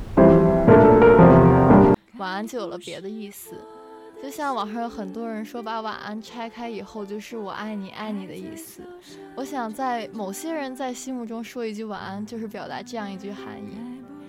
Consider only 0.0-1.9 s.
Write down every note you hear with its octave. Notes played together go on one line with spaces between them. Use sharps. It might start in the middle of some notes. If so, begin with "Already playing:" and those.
F2 E3 G3 C4 C5
A#2 A3 D4 A#4
A4
A#4
E2 C3 F3
A#2 G3 A#3 D4